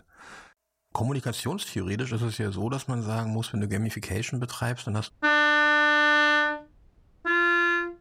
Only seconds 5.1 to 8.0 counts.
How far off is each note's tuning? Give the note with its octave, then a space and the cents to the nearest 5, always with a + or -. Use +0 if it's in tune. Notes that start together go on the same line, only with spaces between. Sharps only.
D4 +25
F4 -20